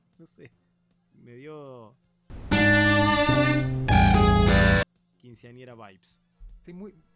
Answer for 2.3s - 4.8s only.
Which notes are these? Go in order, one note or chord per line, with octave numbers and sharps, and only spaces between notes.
G#2 D4
C3
A1 E2 G2 G5 G#5
G#4
B4 D5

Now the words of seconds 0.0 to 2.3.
No sé. Me dio